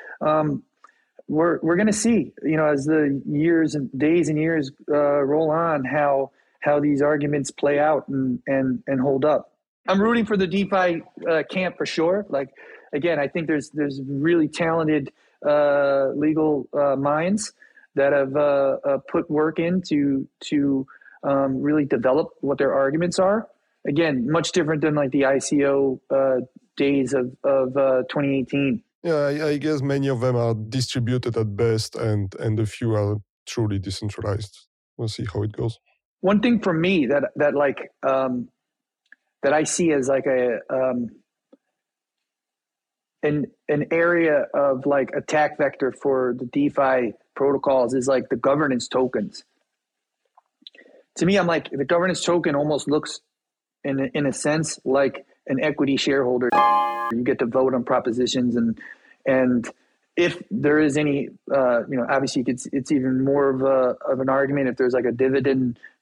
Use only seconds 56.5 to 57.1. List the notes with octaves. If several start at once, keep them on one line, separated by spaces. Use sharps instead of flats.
D5 G#5 C6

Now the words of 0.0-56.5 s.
Um, we're we're going to see, you know, as the years and days and years uh, roll on, how how these arguments play out and and and hold up. I'm rooting for the DeFi uh, camp for sure. Like again, I think there's there's really talented uh, legal uh, minds that have uh, uh, put work into to um, really develop what their arguments are. Again, much different than like the ICO uh, days of of 2018. Yeah, I, I, guess many of them are distributed at best, and and a few are truly decentralized. We'll see how it goes. One thing for me that that like um, that I see as like a um, an an area of like attack vector for the DeFi protocols is like the governance tokens. To me, I'm like the governance token almost looks in in a sense like an equity shareholder.